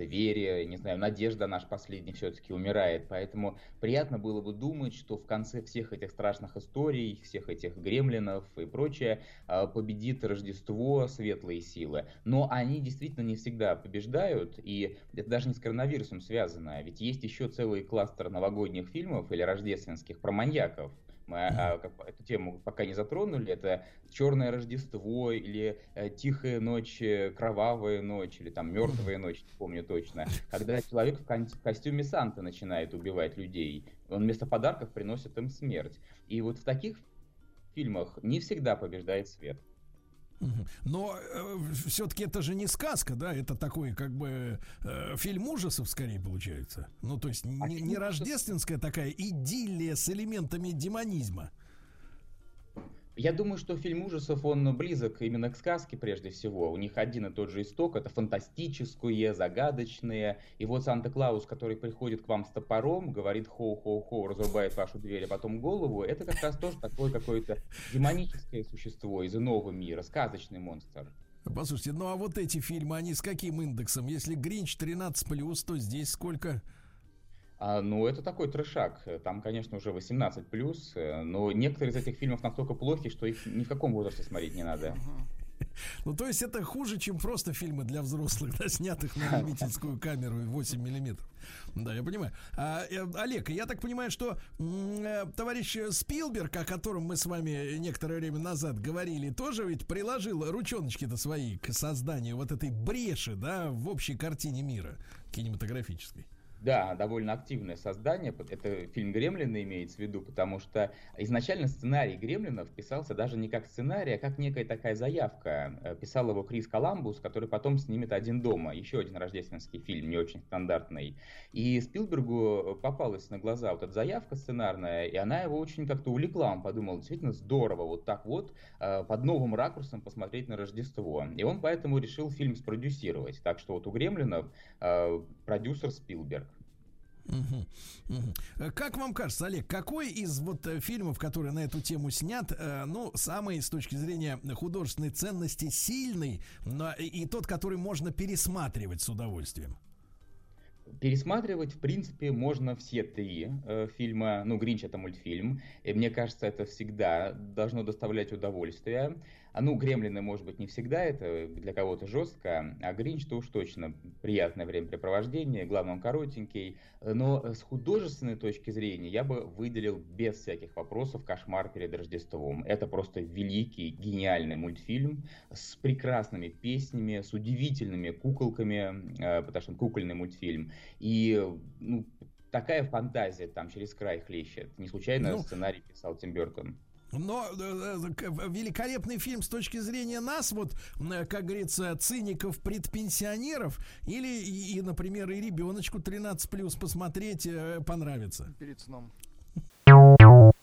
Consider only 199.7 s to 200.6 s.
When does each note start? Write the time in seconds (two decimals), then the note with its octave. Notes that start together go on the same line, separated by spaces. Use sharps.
199.87 C#3
200.20 A2
200.30 B2
200.41 A2